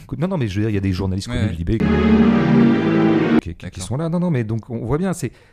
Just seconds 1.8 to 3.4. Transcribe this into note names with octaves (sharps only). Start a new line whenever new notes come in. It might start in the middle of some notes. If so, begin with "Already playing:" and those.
Already playing: D#2 D3 F#3 A3 G#4
C#3 E3 G3 A#3 G4
A2 E3 G#3
D3 F3 A#3 D#4 F#4